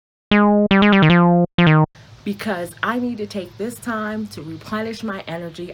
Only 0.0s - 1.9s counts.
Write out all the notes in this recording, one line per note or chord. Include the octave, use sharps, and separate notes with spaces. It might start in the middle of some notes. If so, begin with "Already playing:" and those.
G#3
G3
G#3
G3
D#3
F3
F3
D#3